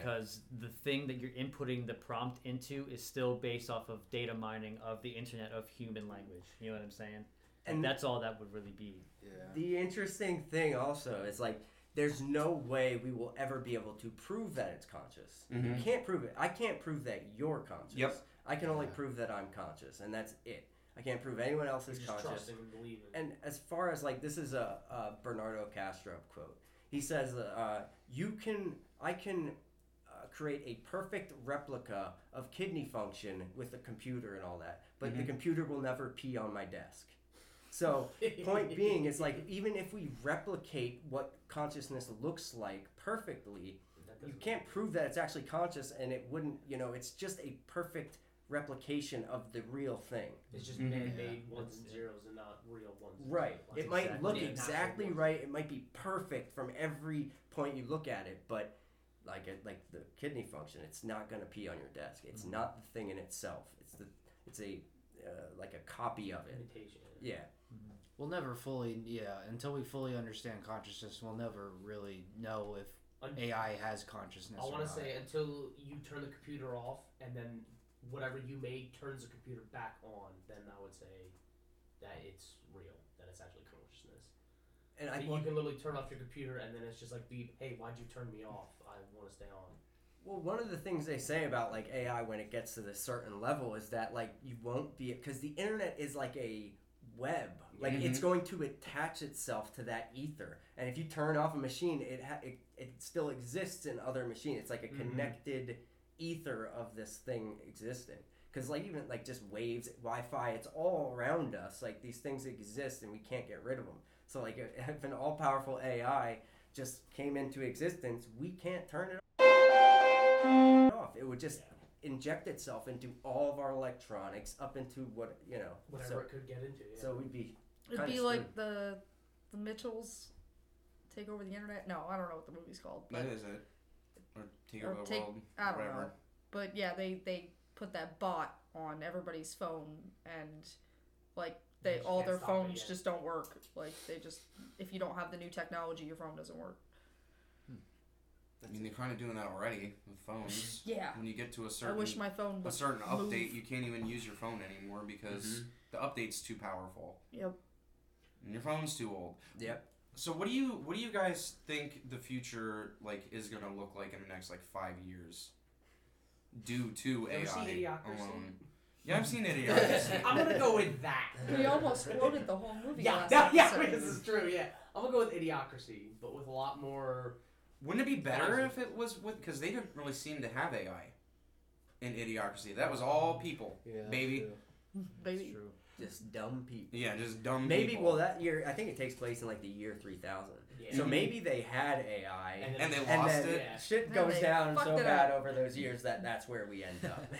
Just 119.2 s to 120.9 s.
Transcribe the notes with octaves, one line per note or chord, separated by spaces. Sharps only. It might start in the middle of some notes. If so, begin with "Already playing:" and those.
C5
G5
C5
C4